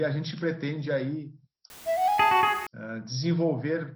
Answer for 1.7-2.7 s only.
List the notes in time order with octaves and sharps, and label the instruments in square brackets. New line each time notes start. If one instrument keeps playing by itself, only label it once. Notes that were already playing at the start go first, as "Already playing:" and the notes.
[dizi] E5
F#5
G#5
[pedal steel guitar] G#4 [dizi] A5
[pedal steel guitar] F#4
G#4